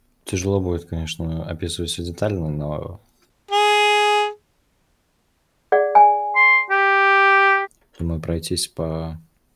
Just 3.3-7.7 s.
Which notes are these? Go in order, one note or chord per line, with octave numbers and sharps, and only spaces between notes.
G#4
G#4 D5 F#5
G#5
C6
G4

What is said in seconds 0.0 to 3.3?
тяжело будет, конечно, описывать все детально, но